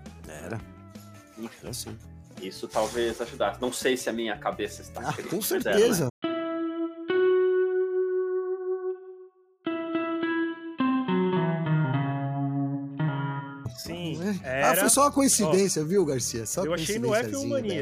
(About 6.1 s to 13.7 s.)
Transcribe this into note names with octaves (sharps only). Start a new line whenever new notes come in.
E4
F#4
E4
E4
E4
C4
F#3
F#3
E3
D#3
C3
C#3
D#3
C#3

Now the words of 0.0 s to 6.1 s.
Era. Enfim, Era sim. isso talvez ajudasse. Não sei se a minha cabeça está Ah, com dela, certeza.